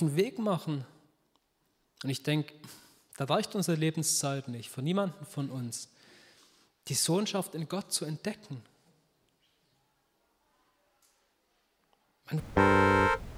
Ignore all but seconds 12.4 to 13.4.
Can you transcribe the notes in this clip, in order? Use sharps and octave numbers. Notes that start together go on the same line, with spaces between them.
G2 A4 A#4 C5